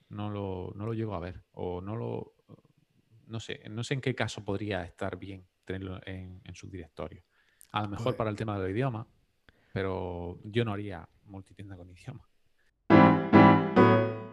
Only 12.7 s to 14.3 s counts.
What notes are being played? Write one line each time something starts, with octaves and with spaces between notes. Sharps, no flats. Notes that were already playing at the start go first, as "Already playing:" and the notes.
G#2 E3 G3 C4
G#2 E3 G3 C4
A2 F#3 B3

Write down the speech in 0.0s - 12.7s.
No lo, no lo llego a ver. O no lo. No sé. No sé en qué caso podría estar bien tenerlo en, su directorio. A lo mejor pues para el tema del idioma, pero yo no haría multitienda con idioma.